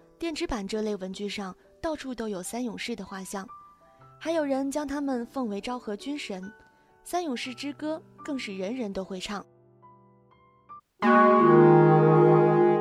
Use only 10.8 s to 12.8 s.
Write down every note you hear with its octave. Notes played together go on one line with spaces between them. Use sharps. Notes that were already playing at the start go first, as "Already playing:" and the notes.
G#3 A#3 F#4
D#3 F4
F4